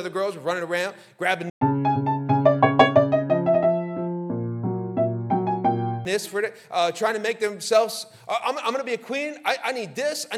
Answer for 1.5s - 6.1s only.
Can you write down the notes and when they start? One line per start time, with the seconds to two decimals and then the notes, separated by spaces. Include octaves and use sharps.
1.61 C#3 A5
1.85 G#5
1.95 C#3
2.06 A5
2.29 C#3 G#5
2.45 D5
2.62 C#3 C#5
2.79 C#5
2.96 C#3 D5
3.12 D#5
3.29 F3 D#5
3.46 E5
3.54 D#5
3.62 F3 E5
3.96 F3
4.30 A#2
4.63 F#3
4.97 A#2 E5
5.30 F#3 G5
5.47 G#5
5.64 A#2 G5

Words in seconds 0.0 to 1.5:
other girls were running around, grabbing